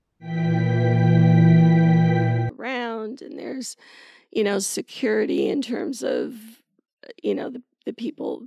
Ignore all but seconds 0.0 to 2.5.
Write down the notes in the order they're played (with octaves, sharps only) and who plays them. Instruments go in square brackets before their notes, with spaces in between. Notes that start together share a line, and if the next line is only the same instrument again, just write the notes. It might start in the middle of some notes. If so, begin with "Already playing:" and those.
[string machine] A#2 E3 G5 B6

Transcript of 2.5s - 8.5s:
around and there's, you know, security in terms of, you know, the, the people